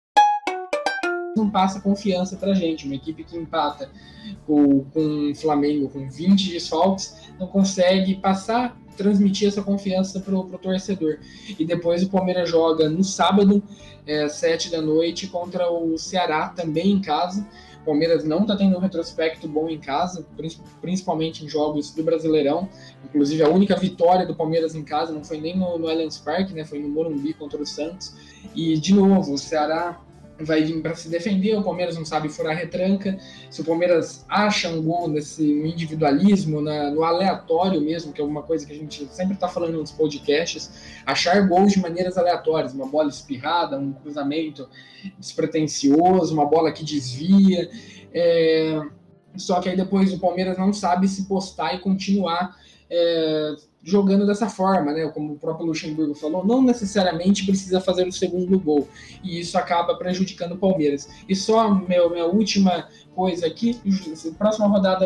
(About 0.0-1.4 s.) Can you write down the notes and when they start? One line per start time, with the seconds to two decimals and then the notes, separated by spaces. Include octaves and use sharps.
0.17 G#5
0.47 F#4
0.73 D5
0.86 G5
1.03 F4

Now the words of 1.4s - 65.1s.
não passa confiança para gente. Uma equipe que empata com, com o Flamengo com 20 desfalques não consegue passar, transmitir essa confiança para o torcedor. E depois o Palmeiras joga no sábado, é, 7 da noite, contra o Ceará, também em casa o Palmeiras não está tendo um retrospecto bom em casa, principalmente em jogos do Brasileirão. Inclusive, a única vitória do Palmeiras em casa não foi nem no, no Allianz Parque, né? Foi no Morumbi contra o Santos. E, de novo, o Ceará vai vir para se defender, o Palmeiras não sabe furar retranca. Se o Palmeiras acha um gol nesse individualismo, na, no aleatório mesmo, que é uma coisa que a gente sempre está falando nos podcasts, achar gols de maneiras aleatórias, uma bola espirrada, um cruzamento despretensioso, uma bola que desvia. É... Só que aí depois o Palmeiras não sabe se postar e continuar é, jogando dessa forma, né? Como o próprio Luxemburgo falou, não necessariamente precisa fazer o segundo gol. E isso acaba prejudicando o Palmeiras. E só meu, minha última coisa aqui, próxima rodada